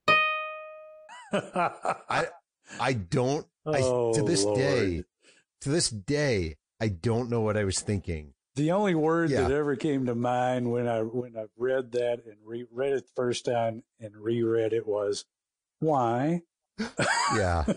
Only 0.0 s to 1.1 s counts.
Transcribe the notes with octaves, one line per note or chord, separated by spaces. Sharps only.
D#5